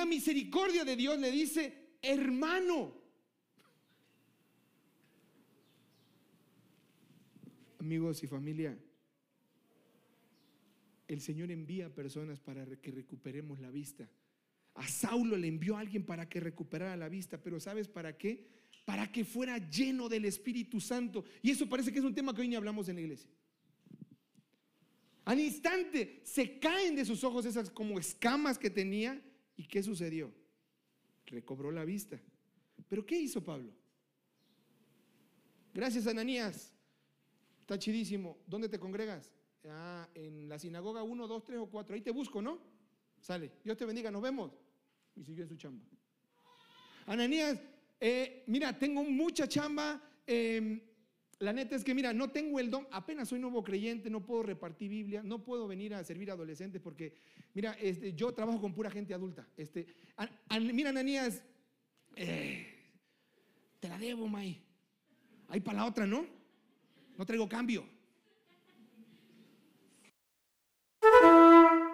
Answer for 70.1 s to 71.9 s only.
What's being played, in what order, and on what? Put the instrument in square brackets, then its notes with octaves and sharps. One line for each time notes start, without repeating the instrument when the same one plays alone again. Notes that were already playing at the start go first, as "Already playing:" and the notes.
[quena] A4
B4
E4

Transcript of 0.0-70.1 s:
misericordia de Dios le dice, hermano. Amigos y familia, el Señor envía personas para que recuperemos la vista. A Saulo le envió a alguien para que recuperara la vista, pero ¿sabes para qué? Para que fuera lleno del Espíritu Santo. Y eso parece que es un tema que hoy ni hablamos en la iglesia. Al instante se caen de sus ojos esas como escamas que tenía. ¿Y qué sucedió? Recobró la vista. ¿Pero qué hizo Pablo? Gracias, Ananías. Está chidísimo. ¿Dónde te congregas? Ah, en la sinagoga 1, 2, 3 o 4, ahí te busco, ¿no? Sale, Dios te bendiga, nos vemos. Y siguió en su chamba. Ananías, eh, mira, tengo mucha chamba. Em, la neta es que, mira, no tengo el don, apenas soy nuevo creyente, no puedo repartir Biblia, no puedo venir a servir a adolescentes porque, mira, este, yo trabajo con pura gente adulta. Este, mira, Ananías, eh, te la debo, May. Ahí para la otra, ¿no? No traigo cambio.